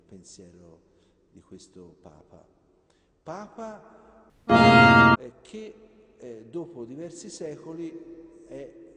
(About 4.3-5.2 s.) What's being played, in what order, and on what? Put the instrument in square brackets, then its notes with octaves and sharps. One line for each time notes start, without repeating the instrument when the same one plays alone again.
[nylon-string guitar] F#2 A2 C3 [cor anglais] A#3 [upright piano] F4 G#4 [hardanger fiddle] D#5 F5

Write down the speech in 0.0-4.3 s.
pensiero di questo Papa. Papa